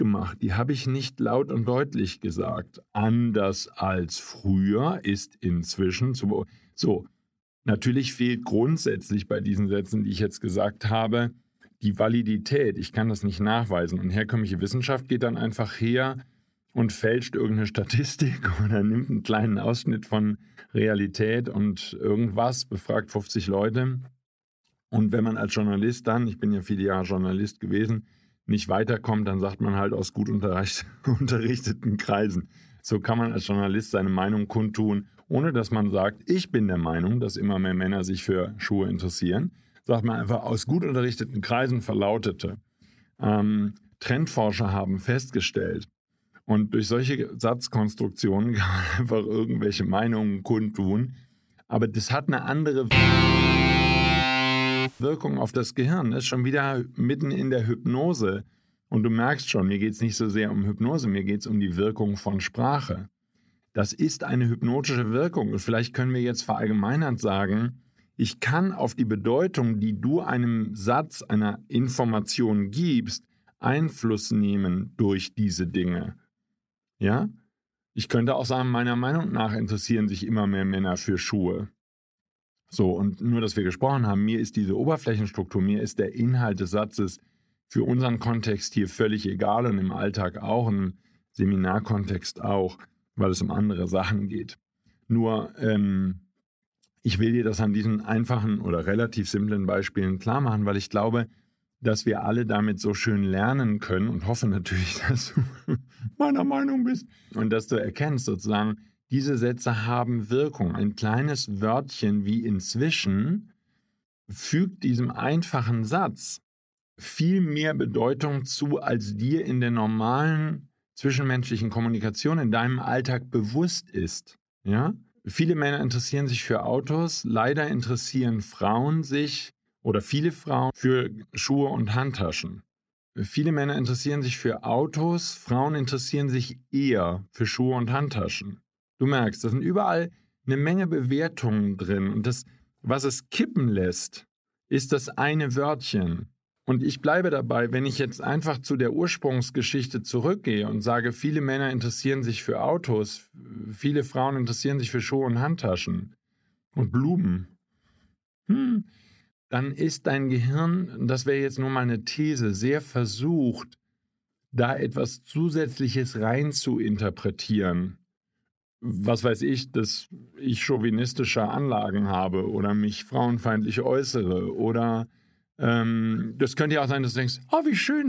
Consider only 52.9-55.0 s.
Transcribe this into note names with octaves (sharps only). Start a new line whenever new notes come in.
D2 A2 C3 F3